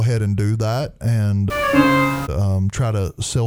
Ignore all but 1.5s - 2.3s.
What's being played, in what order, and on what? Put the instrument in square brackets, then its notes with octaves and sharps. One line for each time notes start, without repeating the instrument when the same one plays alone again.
[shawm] D5
C#5
[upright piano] C#3 [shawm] C5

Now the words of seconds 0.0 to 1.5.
ahead and do that and